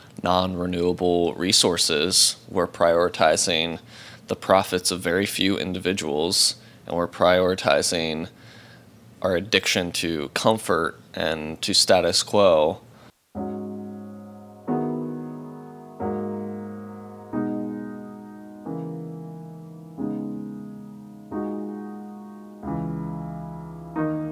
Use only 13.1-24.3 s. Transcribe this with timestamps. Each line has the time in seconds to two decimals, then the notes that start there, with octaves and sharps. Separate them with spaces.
13.35 G#2 F#3 C#4
14.67 D#3 F#3 B3 E4 G#4
16.00 G#2 F#3 A#3
17.33 B2 G#3 D#4
18.65 C#3 E3 A#3
19.98 C#3 G#3 B3 D#4
21.31 A#2 G#3 D#4 F#4
22.63 C#2 C#3 E3
23.96 D#3 A#3 D#4